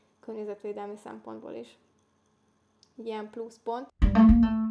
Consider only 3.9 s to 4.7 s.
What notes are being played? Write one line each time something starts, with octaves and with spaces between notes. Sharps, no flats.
G3
A3
A#3
A3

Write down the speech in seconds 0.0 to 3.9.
környezetvédelmi szempontból is ilyen plusz pont.